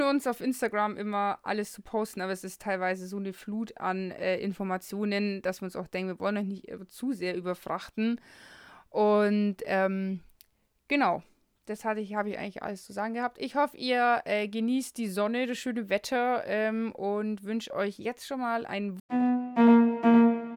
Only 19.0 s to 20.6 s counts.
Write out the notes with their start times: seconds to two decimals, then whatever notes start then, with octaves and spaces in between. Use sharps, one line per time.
19.10 B3
19.57 A#3
20.03 A#3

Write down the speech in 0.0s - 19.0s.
uns auf Instagram immer alles zu posten, aber es ist teilweise so eine Flut an äh, Informationen, dass wir uns auch denken, wir wollen euch nicht zu sehr überfrachten. Und ähm, genau, das hatte ich, habe ich eigentlich alles zu sagen gehabt. Ich hoffe, ihr äh, genießt die Sonne, das schöne Wetter ähm, und wünsche euch jetzt schon mal ein